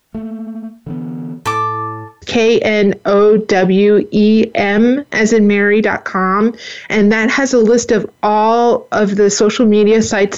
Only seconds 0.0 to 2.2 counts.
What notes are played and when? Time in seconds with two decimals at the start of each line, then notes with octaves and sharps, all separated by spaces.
0.14 A3 A#3
0.86 D3 E3 B3
1.46 A2 A4 D6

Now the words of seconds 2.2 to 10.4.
K N O W E M as in Mary.com. And that has a list of all of the social media sites